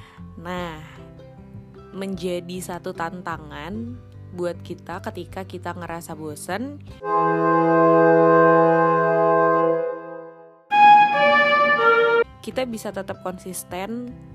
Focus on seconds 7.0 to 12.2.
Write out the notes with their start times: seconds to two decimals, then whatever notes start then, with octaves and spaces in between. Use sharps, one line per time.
7.02 E3 G#4 C5
10.72 G#5
11.14 D5
11.79 A#4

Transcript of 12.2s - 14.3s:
kita bisa tetap konsisten